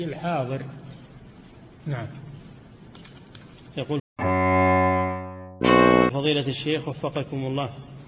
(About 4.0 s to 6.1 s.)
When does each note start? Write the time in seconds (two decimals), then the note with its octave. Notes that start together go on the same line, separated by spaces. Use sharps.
4.17 F#2
5.61 B1 C4 F#4 C5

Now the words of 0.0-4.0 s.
الحاضر. نعم. يقول